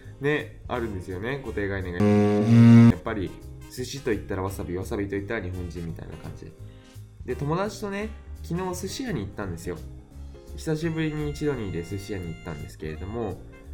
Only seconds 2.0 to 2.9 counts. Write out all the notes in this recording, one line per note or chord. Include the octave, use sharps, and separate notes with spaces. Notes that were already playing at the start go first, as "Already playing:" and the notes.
Already playing: G#2
A#2